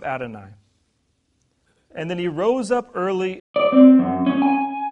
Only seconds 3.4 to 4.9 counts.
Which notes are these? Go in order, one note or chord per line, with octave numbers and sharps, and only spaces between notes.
D5
C4
F#2
C#4
G#5